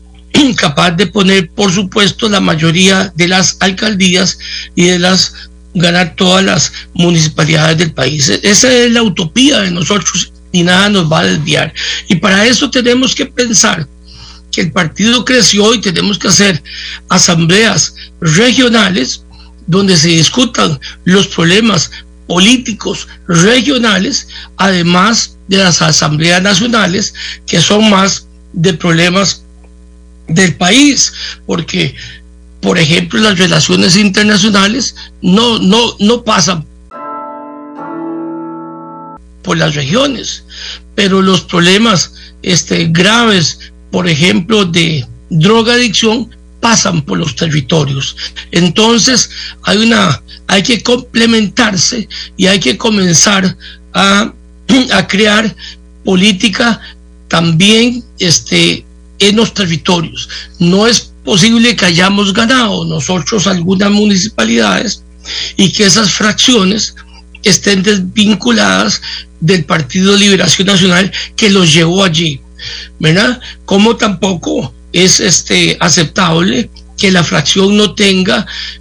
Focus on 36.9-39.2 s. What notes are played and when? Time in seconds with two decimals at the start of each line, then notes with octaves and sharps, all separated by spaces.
36.91 B2 D3 E5
37.75 B2 E3 C#4 A4